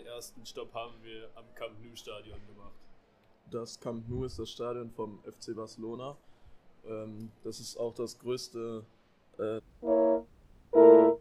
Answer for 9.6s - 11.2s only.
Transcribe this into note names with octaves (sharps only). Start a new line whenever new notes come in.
A#3 E4 A#4 C#5
A#2 A3 E4 A#4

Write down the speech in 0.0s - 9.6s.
ersten Stopp haben wir am Camp Nou Stadion gemacht. Das Camp Nou ist das Stadion vom FC Barcelona. Ähm, das ist auch das größte äh,